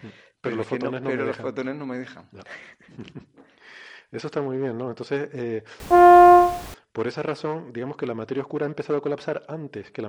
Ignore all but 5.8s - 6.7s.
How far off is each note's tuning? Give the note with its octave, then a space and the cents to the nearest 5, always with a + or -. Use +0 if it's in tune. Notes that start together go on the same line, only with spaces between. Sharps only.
F4 +20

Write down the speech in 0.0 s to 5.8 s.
Mm. Pero, los, fotones, no, pero los fotones no me dejan. Eso está muy bien, ¿no? Entonces, eh,